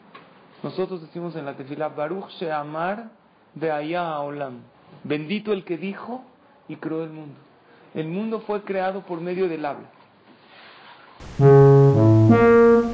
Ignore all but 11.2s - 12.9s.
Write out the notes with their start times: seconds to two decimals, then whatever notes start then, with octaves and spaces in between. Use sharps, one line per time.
11.39 C#3
11.93 A2
12.29 A#3